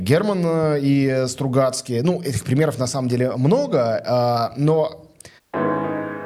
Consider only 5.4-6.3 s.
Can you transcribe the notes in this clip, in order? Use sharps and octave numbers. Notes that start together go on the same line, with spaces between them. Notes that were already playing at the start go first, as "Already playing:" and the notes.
G#2 D#3 G#3 B3 C#4 E4
D#4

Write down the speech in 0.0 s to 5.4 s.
Герман э, и Стругацкие. Ну, этих примеров на самом деле много, а, но